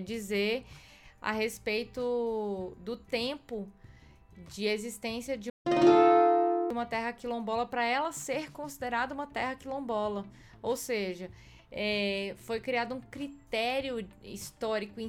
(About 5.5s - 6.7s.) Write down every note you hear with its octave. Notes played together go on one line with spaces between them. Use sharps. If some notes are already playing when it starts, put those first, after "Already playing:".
F4
D#5
D#4
F4
A4